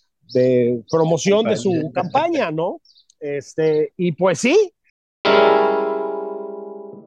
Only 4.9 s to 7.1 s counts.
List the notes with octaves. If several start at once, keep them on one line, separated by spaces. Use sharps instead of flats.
G3 G#3 C#4 E4 A#4